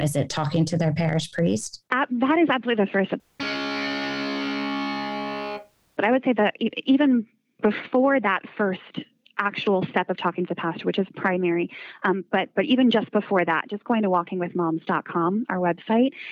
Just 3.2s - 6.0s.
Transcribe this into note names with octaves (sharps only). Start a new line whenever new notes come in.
G#3 C#4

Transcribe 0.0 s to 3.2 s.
Is it talking to their parish priest? Uh, that is absolutely the first step.